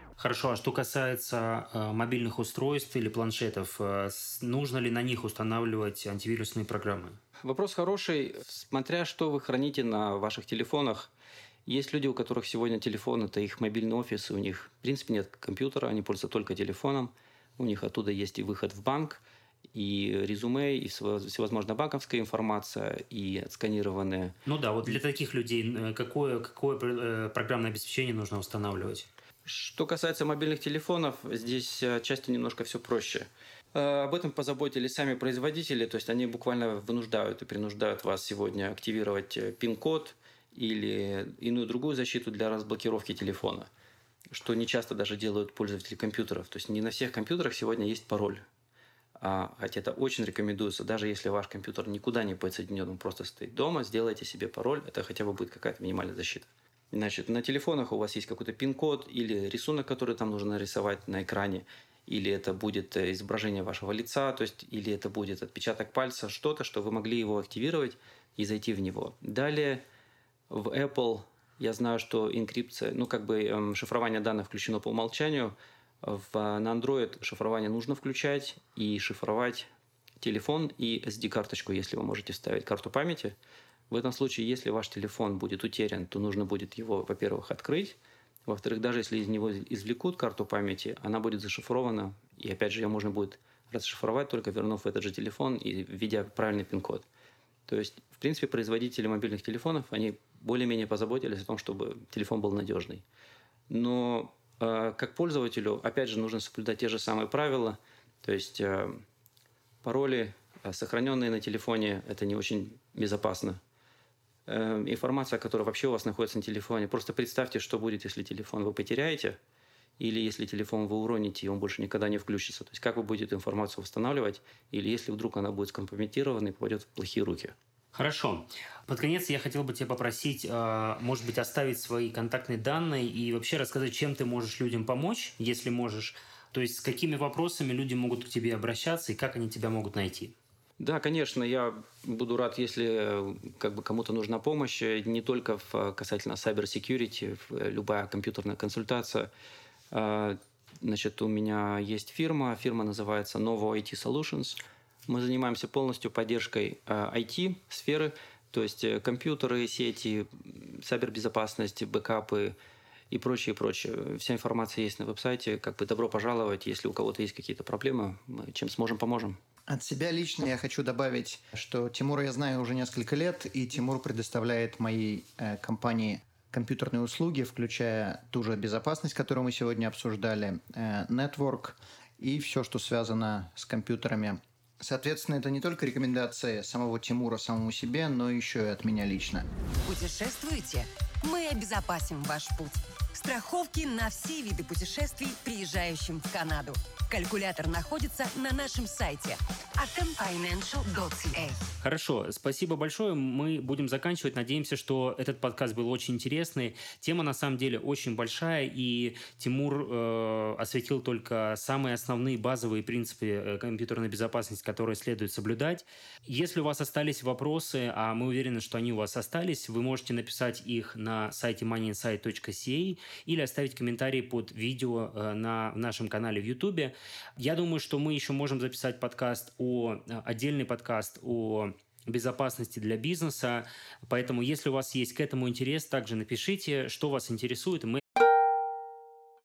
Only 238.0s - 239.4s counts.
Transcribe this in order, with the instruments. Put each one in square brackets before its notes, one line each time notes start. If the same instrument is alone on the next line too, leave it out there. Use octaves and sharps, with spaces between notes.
[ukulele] A#4 G5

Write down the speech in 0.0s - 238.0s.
Хорошо, а что касается э, мобильных устройств или планшетов, э, нужно ли на них устанавливать антивирусные программы? Вопрос хороший, смотря что вы храните на ваших телефонах. Есть люди, у которых сегодня телефон– это их мобильный офис, и у них, в принципе, нет компьютера, они пользуются только телефоном. У них оттуда есть и выход в банк, и резюме, и всевозможная банковская информация, и отсканированные. Ну да, вот для таких людей э, какое, какое программное обеспечение нужно устанавливать? Что касается мобильных телефонов, здесь э, часто немножко все проще. Э, об этом позаботились сами производители, то есть они буквально вынуждают и принуждают вас сегодня активировать э, пин-код или иную другую защиту для разблокировки телефона, что не часто даже делают пользователи компьютеров. То есть не на всех компьютерах сегодня есть пароль. А, хотя это очень рекомендуется, даже если ваш компьютер никуда не подсоединен, он просто стоит дома, сделайте себе пароль, это хотя бы будет какая-то минимальная защита. Значит, на телефонах у вас есть какой-то пин-код или рисунок, который там нужно нарисовать на экране, или это будет э, изображение вашего лица, то есть, или это будет отпечаток пальца, что-то, что вы могли его активировать и зайти в него. Далее в Apple я знаю, что инкрипция, ну как бы эм, шифрование данных включено по умолчанию. В, на Android шифрование нужно включать и шифровать телефон и SD-карточку, если вы можете вставить карту памяти. В этом случае, если ваш телефон будет утерян, то нужно будет его, во-первых, открыть, во-вторых, даже если из него извлекут карту памяти, она будет зашифрована, и опять же ее можно будет расшифровать, только вернув этот же телефон и введя правильный пин-код. То есть, в принципе, производители мобильных телефонов, они более-менее позаботились о том, чтобы телефон был надежный. Но как пользователю, опять же, нужно соблюдать те же самые правила. То есть э, пароли, э, сохраненные на телефоне, это не очень безопасно. Информация, которая вообще у вас находится на телефоне. Просто представьте, что будет, если телефон вы потеряете, или если телефон вы уроните, и он больше никогда не включится. То есть как вы будете информацию восстанавливать, или если вдруг она будет скомпрометирована и попадет в плохие руки. Хорошо. Под конец я хотел бы тебя попросить, э, может быть, оставить свои контактные данные и вообще рассказать, чем ты можешь людям помочь, если можешь. То есть с какими вопросами люди могут к тебе обращаться и как они тебя могут найти. Да, конечно, я буду рад, если как бы кому-то нужна помощь, не только в, касательно cyber security, любая компьютерная консультация. Значит, у меня есть фирма, фирма называется Novo IT Solutions. Мы занимаемся полностью поддержкой IT-сферы, а, то есть э, компьютеры, сети, cyberbезопасность, бэкапы и прочее, прочее. Вся информация есть на веб-сайте. Как бы добро пожаловать, если у кого-то есть какие-то проблемы, мы чем сможем, поможем. От себя лично я хочу добавить, что Тимура я знаю уже несколько лет, и Тимур предоставляет моей э, компании компьютерные услуги, включая ту же безопасность, которую мы сегодня обсуждали, э, network и все, что связано с компьютерами. Соответственно, это не только рекомендации самого Тимура самому себе, но еще и от меня лично. Путешествуете? Мы обезопасим ваш путь. Страховки на все виды путешествий, приезжающим в Канаду. Калькулятор находится на нашем сайте atomfinancial.ca. Хорошо, спасибо большое. Мы будем заканчивать. Надеемся, что этот подкаст был очень интересный. Тема на самом деле очень большая, и Тимур э, осветил только самые основные базовые принципы э, компьютерной безопасности, которые следует соблюдать. Если у вас остались вопросы, а мы уверены, что они у вас остались, вы можете написать их на сайте moneyinsight.ca или оставить комментарий под видео э, на нашем канале в YouTube. Я думаю, что мы еще можем записать подкаст о отдельный подкаст о безопасности для бизнеса. Поэтому, если у вас есть к этому интерес, также напишите, что вас интересует, и мы